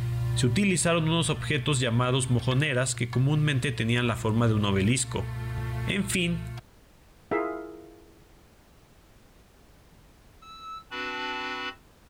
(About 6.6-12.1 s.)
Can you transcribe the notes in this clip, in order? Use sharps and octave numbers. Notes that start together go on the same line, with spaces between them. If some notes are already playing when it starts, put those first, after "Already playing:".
E4 F4 G#4 A#4 E5 F5
E6
C4 D4 F#4 B4 A5 B5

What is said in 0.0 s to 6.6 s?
Se utilizaron unos objetos llamados mojoneras que comúnmente tenían la forma de un obelisco. En fin,